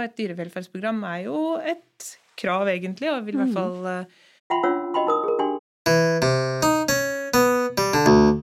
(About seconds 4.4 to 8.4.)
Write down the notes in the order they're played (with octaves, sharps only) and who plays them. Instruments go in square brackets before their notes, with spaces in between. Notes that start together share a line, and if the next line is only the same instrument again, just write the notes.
[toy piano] F4 E5 F#5 G5 B5 C6
C#4 D4 F4 C#5 F#5 E6
F#4 D#5 G5 B5 C6
D#4 A#4 D#6
G#4 A#4
D4 F#4 G4 G5 G#5 C6
[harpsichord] E3
C3
D#4
C#4
B3
G3
D3
D2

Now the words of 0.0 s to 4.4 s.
et dyrevelferdsprogram er jo et krav egentlig, og vil i hvert mm. fall